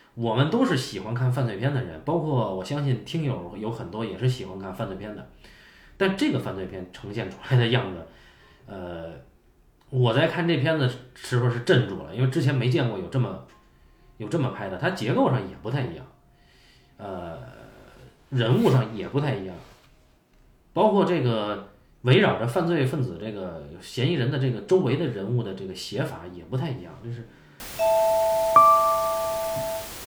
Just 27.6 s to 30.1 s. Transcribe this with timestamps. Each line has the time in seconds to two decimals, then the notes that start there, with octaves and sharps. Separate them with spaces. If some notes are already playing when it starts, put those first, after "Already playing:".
27.79 E5 A5
28.56 D6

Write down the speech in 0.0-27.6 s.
我们都是喜欢看犯罪片的人，包括我相信听友有很多也是喜欢看犯罪片的，但这个犯罪片呈现出来的样子，呃，我在看这片子时候是镇住了，因为之前没见过有这么有这么拍的，它结构上也不太一样，呃，人物上也不太一样，包括这个围绕着犯罪分子这个嫌疑人的这个周围的人物的这个写法也不太一样，就是，